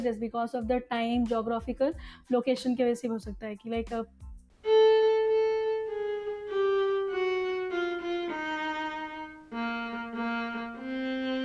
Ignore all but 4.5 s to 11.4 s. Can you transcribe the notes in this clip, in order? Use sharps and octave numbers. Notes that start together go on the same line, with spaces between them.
A4
A4
G#4
G4
F#4
F4
F4
D#4
A#3
A#3
C4